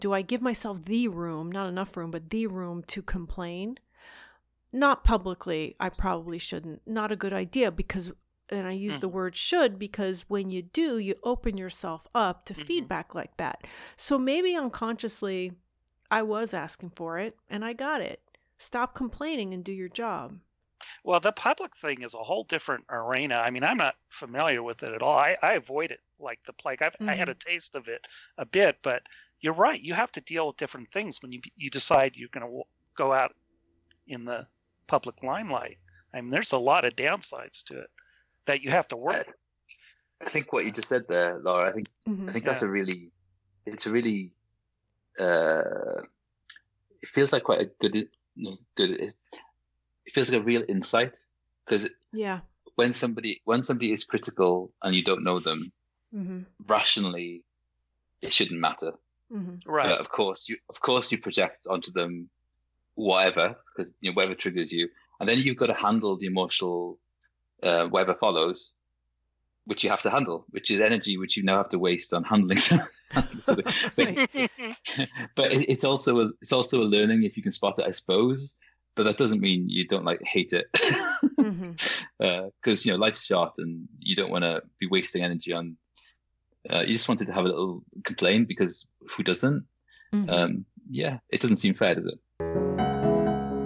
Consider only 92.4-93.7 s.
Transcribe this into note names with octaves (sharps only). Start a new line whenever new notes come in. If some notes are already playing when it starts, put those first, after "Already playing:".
Already playing: E2
C#3 F#3
C#2 F#5
F#5
C#3 E3 G#3 B3 E5
C#2 F#5
C#3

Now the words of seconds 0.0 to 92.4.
Do I give myself the room, not enough room, but the room to complain? Not publicly, I probably shouldn't. Not a good idea because and I use the word should because when you do, you open yourself up to Mhm. feedback like that. So maybe unconsciously, I was asking for it and I got it. Stop complaining and do your job. Well, the public thing is a whole different arena. I mean, I'm not familiar with it at all. I, I avoid it like the plague. I've, I had a taste of it a bit, but you're right. You have to deal with different things when you you decide you're going to w- go out in the public limelight. I mean, there's a lot of downsides to it that you have to work. with. I think what you just said there, Laura. I think Mhm. I think that's Yeah. a really, it's a really, uh, it feels like quite a good, good. It feels like a real insight because Yeah. when somebody when somebody is critical and you don't know them hmm rationally, it shouldn't matter. hmm Right. But of course, you of course you project onto them whatever because you know whatever triggers you, and then you've got to handle the emotional uh, whatever follows, which you have to handle, which is energy which you now have to waste on handling. but it, it's also a, it's also a learning if you can spot it, I suppose. But that doesn't mean you don't like hate it, because you know life's short and you don't want to be wasting energy on. Uh, you just wanted to have a little complaint because who doesn't? hmm Um, yeah, it doesn't seem fair, does it?